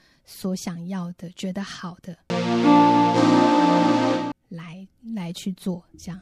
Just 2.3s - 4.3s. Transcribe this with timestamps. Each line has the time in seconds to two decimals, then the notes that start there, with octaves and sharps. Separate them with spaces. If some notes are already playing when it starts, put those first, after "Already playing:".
Already playing: A#2 F3 A#3
2.63 D4
3.14 A#2 F3 C4 D4 D#4